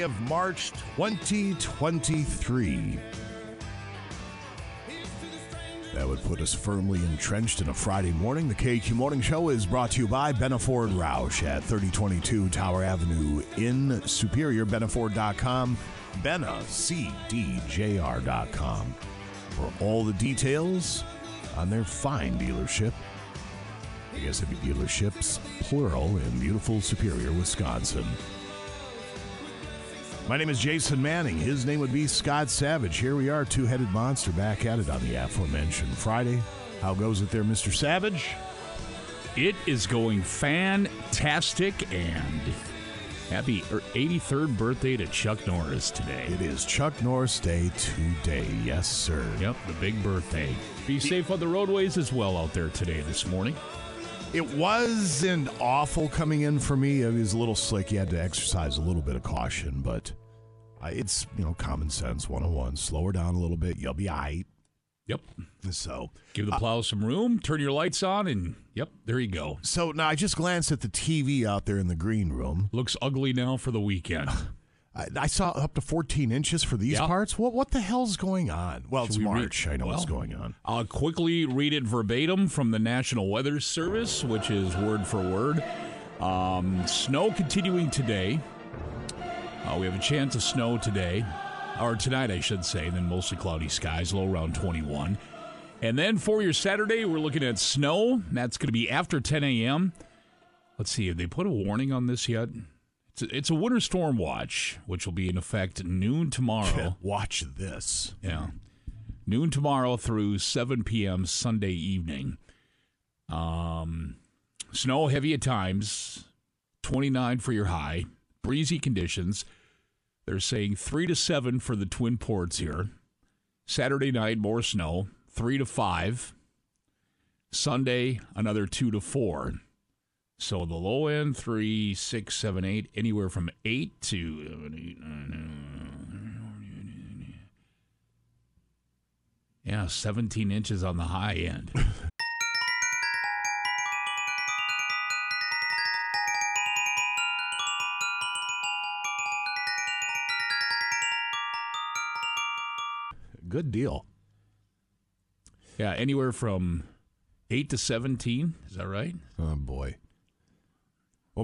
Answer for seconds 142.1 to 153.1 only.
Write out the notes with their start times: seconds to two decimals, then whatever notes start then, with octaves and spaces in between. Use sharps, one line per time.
142.20 A#5 A#6
142.41 F6 D7
142.55 A#6
142.61 B5
142.68 B6
142.82 F#6 D7
142.93 D7
143.03 A#5 G#6
143.14 A#6
143.24 G#5
143.45 G#5 D7
143.65 B5 B6
143.78 D7
143.86 D6
143.92 D#7
144.06 D6 F#7
144.18 D#7
144.27 F#6 D7
144.38 B6
144.48 D#6 D7
144.58 F7
144.69 F#6 D#7
144.79 D7
144.90 D#6 B6
145.10 F#6 D#7
145.31 F#6 B6
145.41 A#6
145.51 A#5 B6
145.62 B6
145.70 A#5 A#6
145.78 G#6
145.85 A#6
145.94 A#5
146.14 G#5 A#6
146.28 D7
146.35 G#5
146.41 D7
146.56 B5 D#7
146.66 F7
146.76 B5 D#7
146.86 D7
146.97 B5 D#7
147.17 F6 F7
147.39 F#6
147.52 F#7
147.59 D6
147.67 F7
147.80 B5 D#7
148.01 F6 D#7
148.21 B5 F#7
148.35 F#7
148.42 B5
148.49 D#7
148.63 G#5 F7
148.84 G#5
149.04 D6 D7
149.19 D#7
149.26 G#5
149.32 D#7
149.46 F#6
149.56 B6
149.67 F#6 A#6
149.78 D7
149.87 F#6 F7
150.02 D#7
150.09 A#5
150.15 D7
150.29 F6 B6
150.40 A#6
150.50 F6 G#6
150.61 A#6
150.71 A#5 G#6
150.81 B6
150.92 A#5 D7
151.02 F7
151.12 A#5
151.33 D6
151.54 A#5
151.74 D#6
151.95 F6 D7
152.16 A#5
152.23 F7
152.37 D6 D7
152.58 D6
152.78 D6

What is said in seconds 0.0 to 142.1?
of March 2023. That would put us firmly entrenched in a Friday morning. The KQ Morning Show is brought to you by Benaford Roush at 3022 Tower Avenue in Superior. Benaford.com, BenaCDJR.com for all the details on their fine dealership. Guess dealerships, plural, in beautiful Superior, Wisconsin. My name is Jason Manning. His name would be Scott Savage. Here we are, two headed monster, back at it on the aforementioned Friday. How goes it there, Mr. Savage? It is going fantastic and happy er, 83rd birthday to Chuck Norris today. It is Chuck Norris Day today. Yes, sir. Yep, the big birthday. Be safe on the roadways as well out there today, this morning. It wasn't awful coming in for me. It was a little slick. You had to exercise a little bit of caution, but uh, it's, you know, common sense 101. Slow her down a little bit. You'll be all right. Yep. So Give the plow some room, turn your lights on, and yep, there you go. So now I just glanced at the TV out there in the green room. Looks ugly now for the weekend. I, I saw up to 14 inches for these Yeah. parts. What what the hell's going on? Well, it's Should we read- March. I know what's going on. I'll quickly read it verbatim from the National Weather Service, which is word for word. Um, snow continuing today. Uh, we have a chance of snow today, or tonight, I should say, and then mostly cloudy skies, low around 21. And then for your Saturday, we're looking at snow. That's going to be after 10 a.m. Let's see, have they put a warning on this yet? It's a, winter storm watch, which will be in effect noon tomorrow. Watch this. Yeah. Noon tomorrow through 7 p.m. Sunday evening. Um, snow heavy at times, 29 for your high, breezy conditions. They're saying 3 to 7 for the Twin Ports here. Saturday night, more snow, 3 to 5. Sunday, another 2 to 4. So the low end, 3, 6, 7, 8, anywhere from 8 to 7, 8, 9, Yeah, 17 inches on the high end.